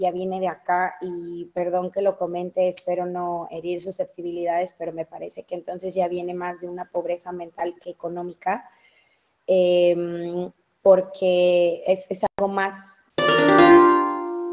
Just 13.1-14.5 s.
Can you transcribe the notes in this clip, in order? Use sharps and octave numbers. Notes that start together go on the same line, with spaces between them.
D5
A#4
D4
G4
F4